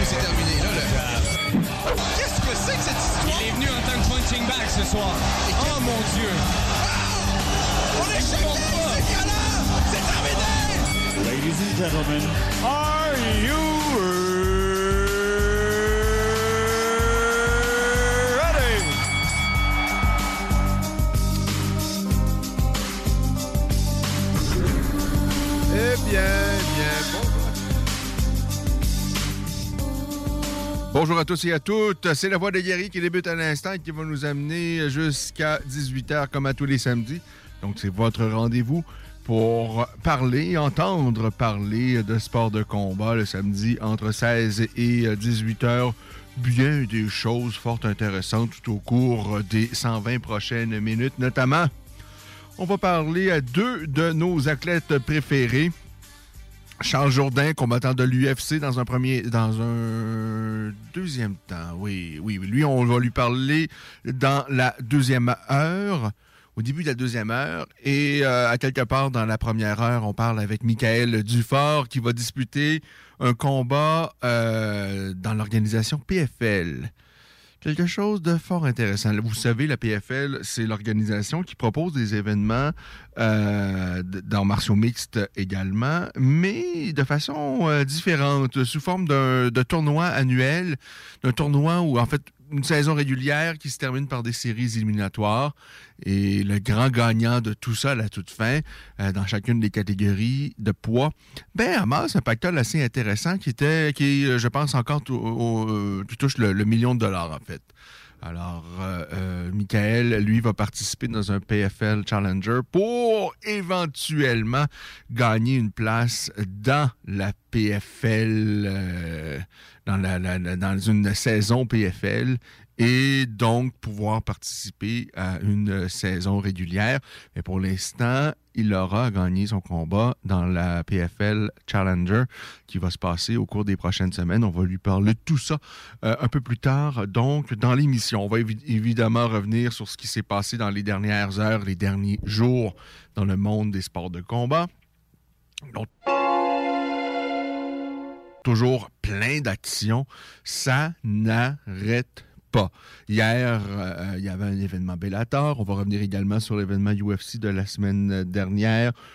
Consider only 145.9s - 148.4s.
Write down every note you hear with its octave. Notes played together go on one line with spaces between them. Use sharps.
C#4 F4 B4 C5 F5 A5